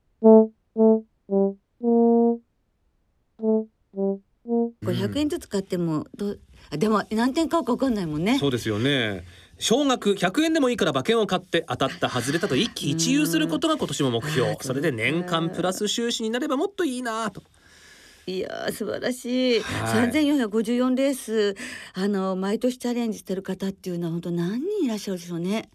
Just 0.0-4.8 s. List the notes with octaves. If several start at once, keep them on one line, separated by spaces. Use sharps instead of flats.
A3
A3
G3
A#3
A3
G3
A#3